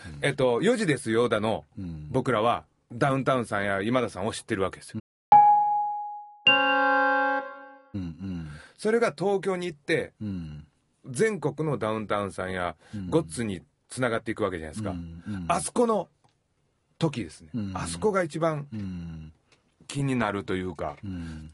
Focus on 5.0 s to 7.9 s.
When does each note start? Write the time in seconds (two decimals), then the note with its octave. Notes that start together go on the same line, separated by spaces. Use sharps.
5.32 G#5
6.47 C#4 C5 F7